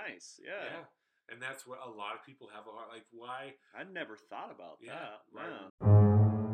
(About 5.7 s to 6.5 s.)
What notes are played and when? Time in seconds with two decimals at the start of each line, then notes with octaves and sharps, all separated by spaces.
5.83 G#2
6.13 A2